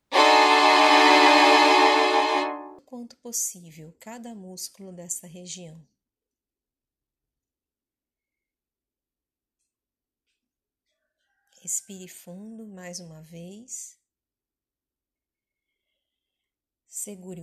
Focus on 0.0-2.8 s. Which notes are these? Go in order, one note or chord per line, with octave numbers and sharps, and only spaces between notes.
D4 D#4 F#4 A4 G#5 C6